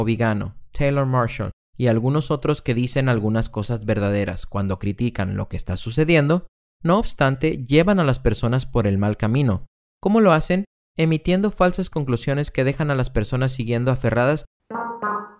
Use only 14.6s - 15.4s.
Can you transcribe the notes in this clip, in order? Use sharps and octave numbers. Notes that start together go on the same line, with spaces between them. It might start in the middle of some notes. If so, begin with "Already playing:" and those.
A3
A#3
G#3